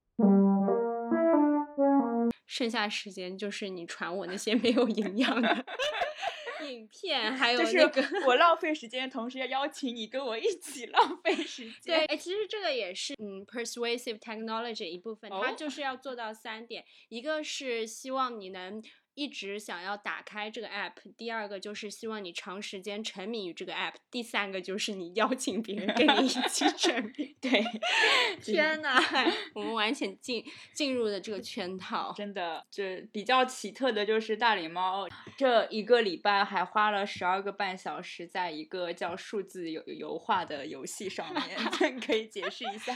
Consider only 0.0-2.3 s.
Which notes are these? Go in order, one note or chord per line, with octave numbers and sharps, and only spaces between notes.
A#3
G3
G3
A#3
E4
D4
C#4
A#3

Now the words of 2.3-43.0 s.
剩下时间就是你传我那些没有营养的。影片还有那个，我浪费时间的同时，要邀请你跟我一起浪费时 间。对，哎，其实这个也是嗯，persuasive technology 一部分，它就是要做到三点，一个是希望你能。一直想要打开这个 app，第二个就是希望你长时间沉迷于这个 app，第三个就是你邀请别人跟你一起沉迷。对，天呐，我们完全进进入了这个圈套。真的，这比较奇特的就是大脸猫这一个礼拜还花了十二个半小时在一个叫数字油油画的游戏上面， 可以解释一下。